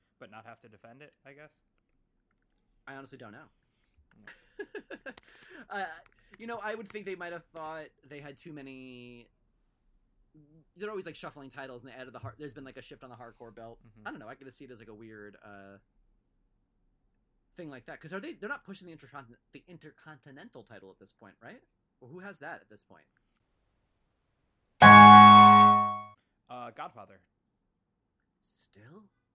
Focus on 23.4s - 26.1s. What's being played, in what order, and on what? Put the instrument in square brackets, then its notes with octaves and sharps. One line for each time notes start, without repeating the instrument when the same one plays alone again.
[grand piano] G#2 [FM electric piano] F#5 [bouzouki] G#5 [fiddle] C#6